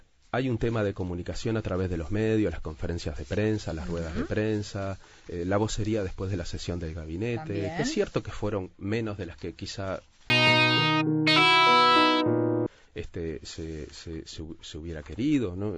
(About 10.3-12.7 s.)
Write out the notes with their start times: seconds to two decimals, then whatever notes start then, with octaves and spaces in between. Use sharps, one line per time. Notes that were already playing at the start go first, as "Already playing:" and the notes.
Already playing: B2 D#4
10.47 B2
10.77 D#3
11.07 D#3
11.27 D#4
11.36 E4 F#4
11.66 B3
11.96 D#4
12.26 A#2